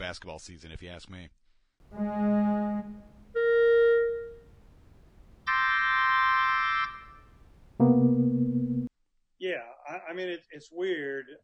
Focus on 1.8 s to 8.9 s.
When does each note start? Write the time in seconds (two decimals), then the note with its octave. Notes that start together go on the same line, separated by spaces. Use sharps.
1.93 G#3
3.36 A#4
5.47 C6 D6 E6 G6 A6 A#6
7.80 C3 A#3 B3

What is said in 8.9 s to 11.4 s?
Yeah, I, I mean it, it's weird.